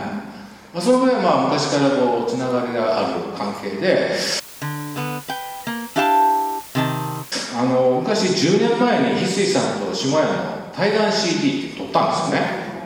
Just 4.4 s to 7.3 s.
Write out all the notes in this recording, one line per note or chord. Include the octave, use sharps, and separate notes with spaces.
D3
D3 B3
B4 G5
A#3
D4 E4 G4 F5 F#5 A5
C3 D#3 A5